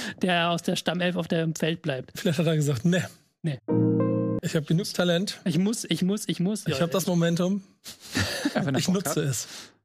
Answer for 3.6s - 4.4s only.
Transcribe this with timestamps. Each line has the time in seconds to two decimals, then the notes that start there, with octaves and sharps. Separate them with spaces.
3.68 A#2 F3 G#3 C4 D#4 A#4
4.00 C5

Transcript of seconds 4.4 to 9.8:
ich habe genug Talent, Ich muss, ich muss, ich muss. ich habe das Momentum, ich nutze hat. es.